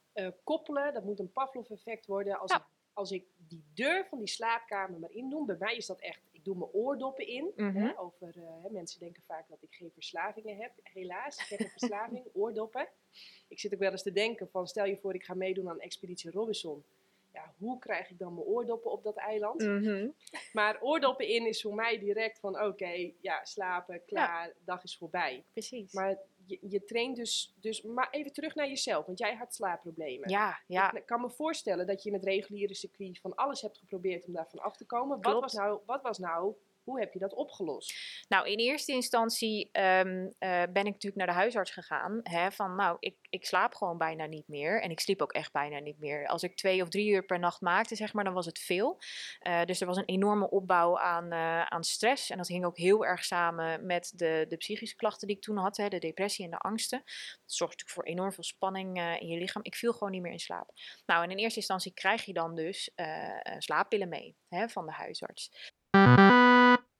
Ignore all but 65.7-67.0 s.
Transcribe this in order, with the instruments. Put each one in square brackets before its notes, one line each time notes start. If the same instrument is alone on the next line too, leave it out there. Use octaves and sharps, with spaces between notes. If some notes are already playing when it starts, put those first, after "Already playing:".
[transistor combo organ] G3
B2
G3
B3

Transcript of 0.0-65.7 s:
uh, koppelen. Dat moet een Pavlov-effect worden. Als, ik, als ik die deur van die slaapkamer maar in doe, bij mij is dat echt, doe mijn oordoppen in. hè, Mhm. over, uh, hè, mensen denken vaak dat ik geen verslavingen heb. Helaas, ik heb een verslaving, oordoppen. Ik zit ook wel eens te denken van, stel je voor ik ga meedoen aan Expeditie Robinson. Ja, hoe krijg ik dan mijn oordoppen op dat eiland? Mhm. Maar oordoppen in is voor mij direct van, oké, ja, slapen, klaar, dag is voorbij. Precies. Maar je, je traint dus, dus, maar even terug naar jezelf, want jij had slaapproblemen. ja, ja. Ik kan me voorstellen dat je in het reguliere circuit van alles hebt geprobeerd om daarvan af te komen. Wat was, nou, wat was nou, hoe heb je dat opgelost? Nou, in eerste instantie ehm, eh, ben ik natuurlijk naar de huisarts gegaan. Hè, van nou, ik, ik slaap gewoon bijna niet meer. En ik sliep ook echt bijna niet meer. Als ik twee of drie uur per nacht maakte, zeg maar, dan was het veel. Eh, dus er was een enorme opbouw aan, eh, aan stress. En dat hing ook heel erg samen met de, de psychische klachten die ik toen had. Hè, de depressie en de angsten. Dat zorgt natuurlijk voor enorm veel spanning eh, in je lichaam. Ik viel gewoon niet meer in slaap. Nou, en in eerste instantie krijg je dan dus slaappillen mee hè, van de huisarts.